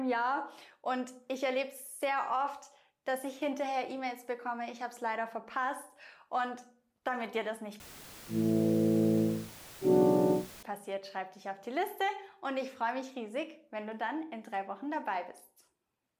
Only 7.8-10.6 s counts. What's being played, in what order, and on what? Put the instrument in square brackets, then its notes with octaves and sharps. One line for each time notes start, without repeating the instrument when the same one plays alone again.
[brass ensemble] A2 E3
B1 E2 C#3 D4 F#4